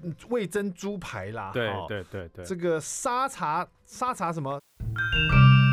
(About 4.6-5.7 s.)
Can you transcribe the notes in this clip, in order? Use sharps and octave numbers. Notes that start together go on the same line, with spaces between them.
A2
F6 G6
D#3 E7 F7
C3 G3 D6 F6 D7